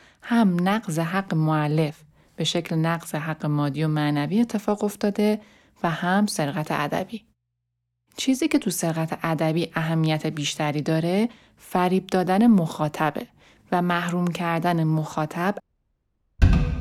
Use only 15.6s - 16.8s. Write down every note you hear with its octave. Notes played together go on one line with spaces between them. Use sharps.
F2
E2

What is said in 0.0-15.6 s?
هم نقض حق معلف به شکل نقض حق مادی و معنوی اتفاق افتاده و هم سرقت ادبی. چیزی که تو سرقت ادبی اهمیت بیشتری داره فریب دادن مخاطبه و محروم کردن مخاطب